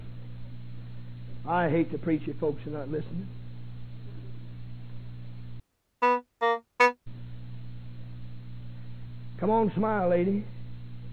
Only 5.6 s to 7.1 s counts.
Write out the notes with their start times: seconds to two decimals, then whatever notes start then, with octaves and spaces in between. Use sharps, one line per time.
6.02 B3
6.42 A#3
6.80 B3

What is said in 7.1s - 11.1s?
Come on, smile, lady.